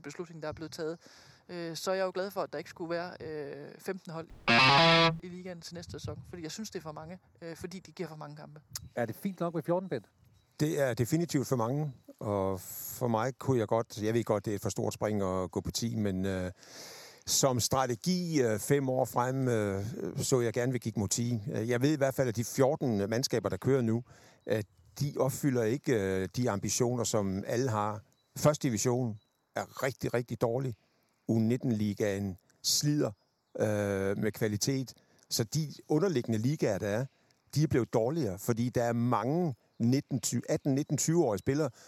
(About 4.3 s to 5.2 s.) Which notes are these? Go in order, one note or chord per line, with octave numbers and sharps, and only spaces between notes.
A#2
C3
C#3
E3